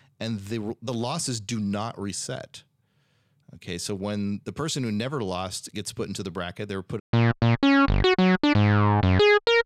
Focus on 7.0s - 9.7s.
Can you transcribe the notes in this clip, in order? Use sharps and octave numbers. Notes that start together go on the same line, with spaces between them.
A#2
A#2
C#4
G1
F#4
F#3
D4
G#2
F#2
G#4
A#4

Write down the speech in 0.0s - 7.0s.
and the the losses do not reset. Okay, so when the person who never lost gets put into the bracket, they're put